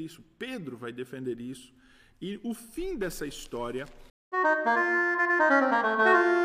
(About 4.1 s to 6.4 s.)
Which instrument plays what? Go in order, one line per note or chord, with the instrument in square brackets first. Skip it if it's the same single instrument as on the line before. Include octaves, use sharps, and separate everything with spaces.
[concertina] F#4
D#4
A#3
F4
F4
F4
D#4
C#4
C4
A#3
A3
A3
F#4
F4